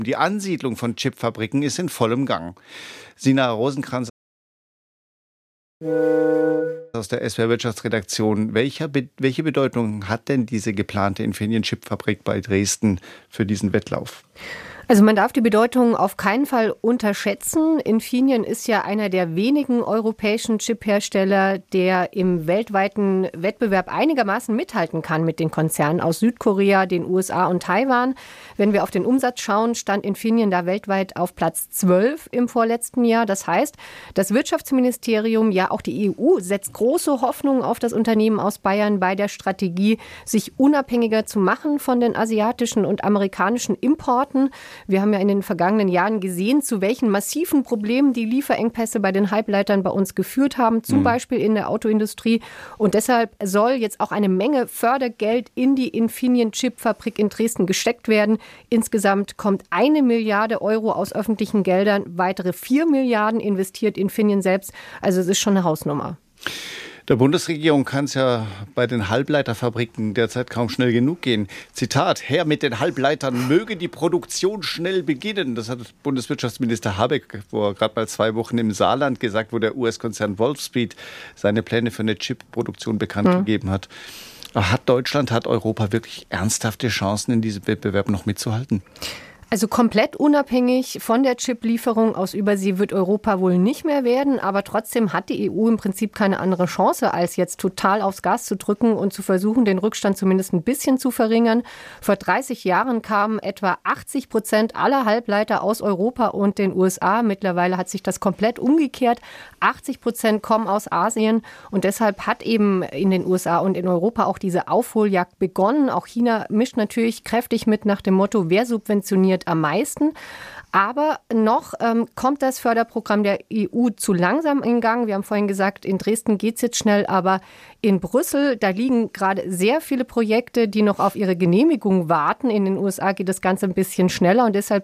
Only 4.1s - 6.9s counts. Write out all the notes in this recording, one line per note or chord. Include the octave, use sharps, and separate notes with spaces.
D#3 B4